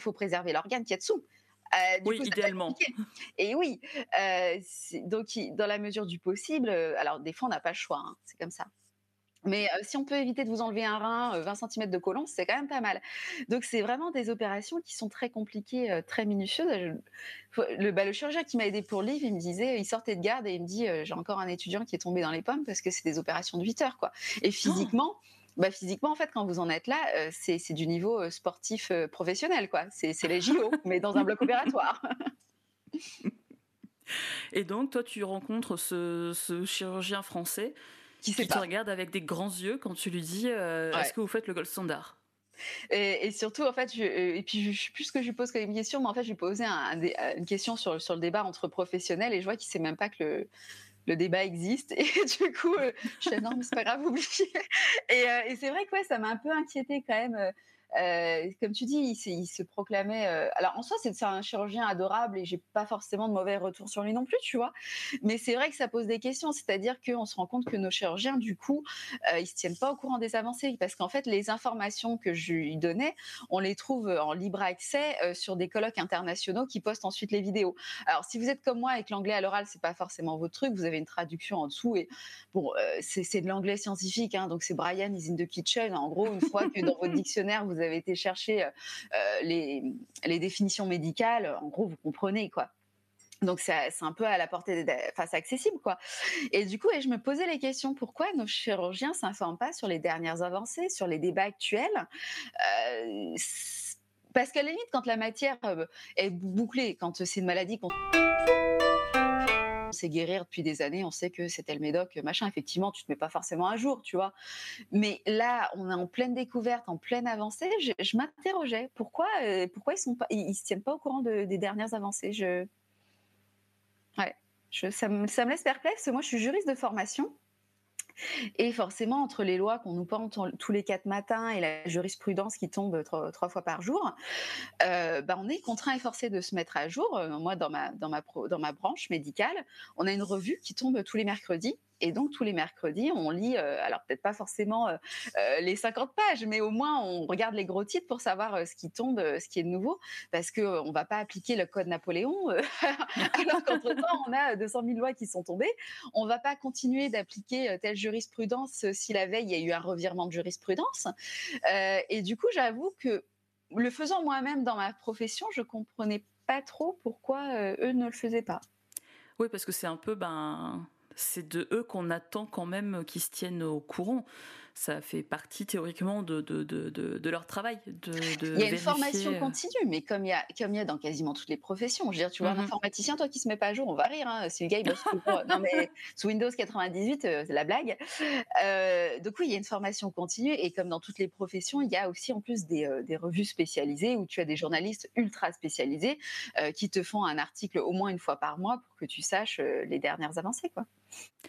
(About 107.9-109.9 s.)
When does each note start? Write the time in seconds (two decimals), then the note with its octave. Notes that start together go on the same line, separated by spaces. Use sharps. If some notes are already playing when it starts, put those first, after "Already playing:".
Already playing: G4
108.13 E4
108.47 B4
108.80 D5
109.14 C4
109.47 A3